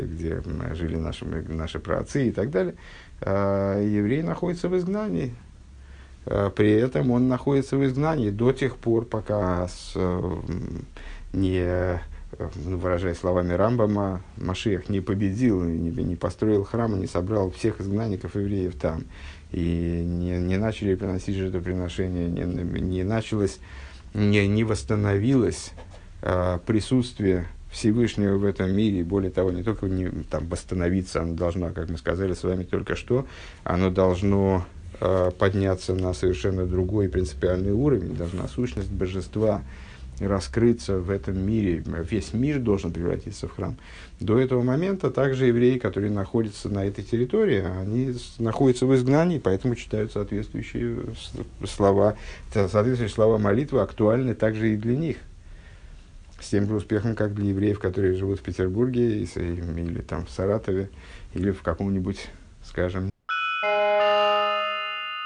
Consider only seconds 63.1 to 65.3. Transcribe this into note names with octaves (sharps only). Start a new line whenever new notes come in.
E6 F#6 D#7
G#3 C7
D#6 A6 F7